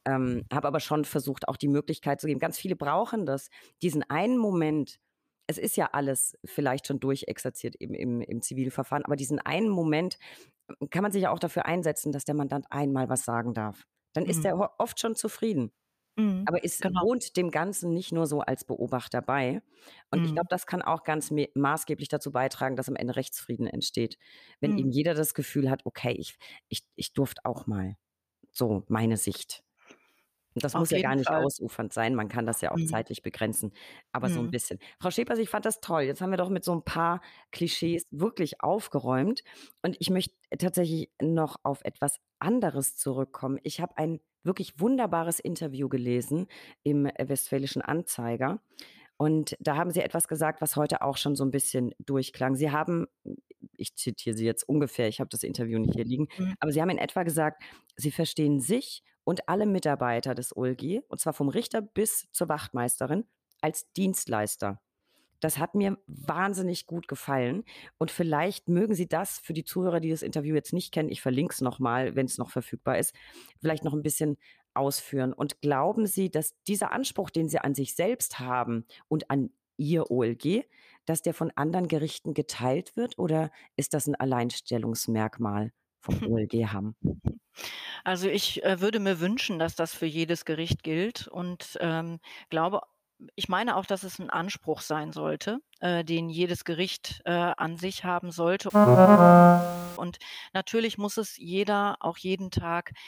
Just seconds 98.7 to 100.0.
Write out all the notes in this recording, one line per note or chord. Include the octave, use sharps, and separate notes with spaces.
G#3
B2
F#3
G#3
F3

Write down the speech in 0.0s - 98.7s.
Ähm, habe aber schon versucht, auch die Möglichkeit zu geben. Ganz viele brauchen das, diesen einen Moment. Es ist ja alles vielleicht schon durchexerziert im, im, im Zivilverfahren, aber diesen einen Moment, kann man sich ja auch dafür einsetzen, dass der Mandant einmal was sagen darf. Dann mhm. ist er oft schon zufrieden. Mhm, Aber es genau. wohnt dem Ganzen nicht nur so als Beobachter bei. Und mhm. ich glaube, das kann auch ganz maßgeblich dazu beitragen, dass am Ende Rechtsfrieden entsteht. Wenn mhm. eben jeder das Gefühl hat, okay, ich, ich, ich durfte auch mal. So meine Sicht. Das Auf muss ja gar nicht Fall. ausufernd sein. Man kann das ja auch mhm. zeitlich begrenzen. Aber mhm. so ein mhm. bisschen. Frau Schepers, ich fand das toll. Jetzt haben wir doch mit so ein paar Klischees wirklich aufgeräumt. Und ich möchte tatsächlich noch auf etwas anderes zurückkommen. Ich habe ein wirklich wunderbares Interview gelesen im Westfälischen Anzeiger. Und da haben Sie etwas gesagt, was heute auch schon so ein bisschen durchklang. Sie haben, ich zitiere Sie jetzt ungefähr, ich habe das Interview nicht hier liegen, mhm. aber Sie haben in etwa gesagt, Sie verstehen sich und alle Mitarbeiter des OLG, und zwar vom Richter bis zur Wachtmeisterin, als Dienstleister. Das hat mir wahnsinnig gut gefallen. Und vielleicht mögen Sie das für die Zuhörer, die das Interview jetzt nicht kennen, ich verlinke es nochmal, wenn es noch verfügbar ist, vielleicht noch ein bisschen ausführen. Und glauben Sie, dass dieser Anspruch, den Sie an sich selbst haben und an Ihr OLG, dass der von anderen Gerichten geteilt wird oder ist das ein Alleinstellungsmerkmal vom OLG haben? Also ich äh, würde mir wünschen, dass das für jedes Gericht gilt und ähm, glaube, ich meine auch, dass es ein Anspruch sein sollte, äh, den jedes Gericht äh, an sich haben sollte.